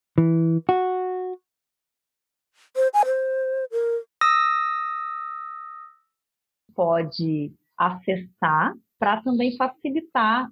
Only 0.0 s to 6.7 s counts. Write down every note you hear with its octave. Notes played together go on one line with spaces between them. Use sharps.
E3
F#4
C5
G#5
C5
A#4
D#6 E6 A#6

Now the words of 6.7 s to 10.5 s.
pode acessar para também facilitar